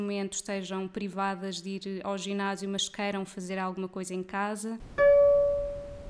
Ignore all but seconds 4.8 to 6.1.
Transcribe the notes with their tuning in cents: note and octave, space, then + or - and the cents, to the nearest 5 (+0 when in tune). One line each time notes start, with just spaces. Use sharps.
D5 -45